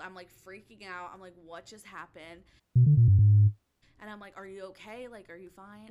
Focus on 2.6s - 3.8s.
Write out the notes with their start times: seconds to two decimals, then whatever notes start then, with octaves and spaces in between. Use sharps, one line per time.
2.75 B2
2.86 D3
2.97 A#2
3.08 G2
3.19 G#2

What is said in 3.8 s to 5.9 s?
And I'm like, are you okay? Like, are you fine?